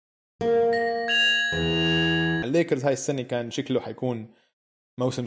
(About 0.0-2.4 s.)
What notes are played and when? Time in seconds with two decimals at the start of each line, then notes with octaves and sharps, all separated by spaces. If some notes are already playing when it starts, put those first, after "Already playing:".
0.41 A#3
0.73 A#6
1.08 G#6 F7 F#7
1.52 E2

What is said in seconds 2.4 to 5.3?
الليكرز هاي السنة كان شكله حيكون موسم